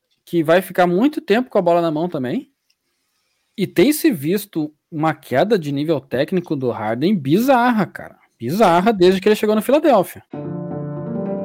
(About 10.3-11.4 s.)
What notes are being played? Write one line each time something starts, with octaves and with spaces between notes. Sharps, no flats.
D3
F3
D3
F3
A#3
G3
G3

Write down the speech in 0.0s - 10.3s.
que vai ficar muito tempo com a bola na mão também. E tem se visto uma queda de nível técnico do Harden bizarra, cara. Bizarra desde que ele chegou no Filadélfia.